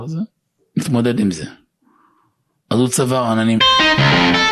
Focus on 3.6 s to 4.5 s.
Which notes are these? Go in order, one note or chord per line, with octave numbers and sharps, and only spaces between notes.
C5
D#4
C#2
F2
A4